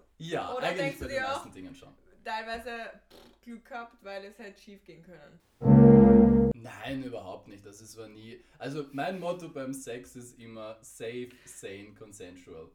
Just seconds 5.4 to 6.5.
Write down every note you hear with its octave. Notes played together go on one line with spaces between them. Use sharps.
C#2 A#3